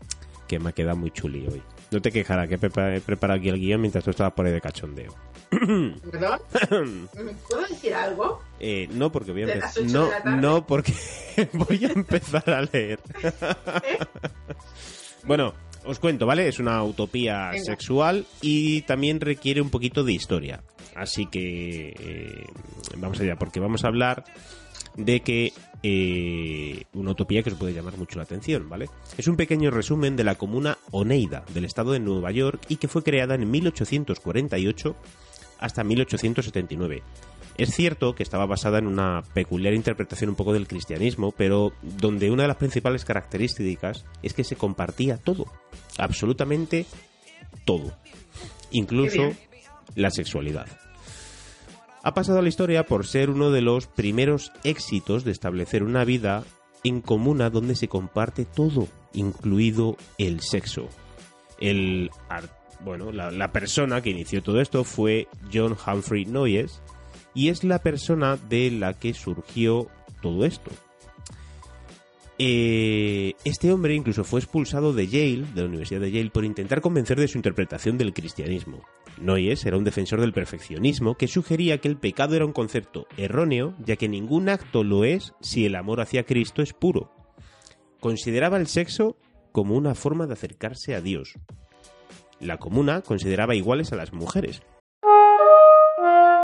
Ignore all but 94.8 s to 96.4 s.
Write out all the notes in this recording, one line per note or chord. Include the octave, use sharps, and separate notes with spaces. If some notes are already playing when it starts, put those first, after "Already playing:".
G#4
D#5
F4